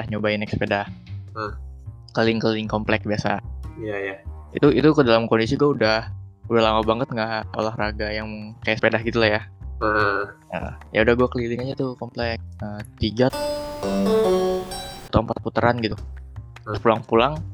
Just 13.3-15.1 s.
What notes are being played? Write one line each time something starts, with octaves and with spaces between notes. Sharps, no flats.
D4
G2
A3
F#3
G5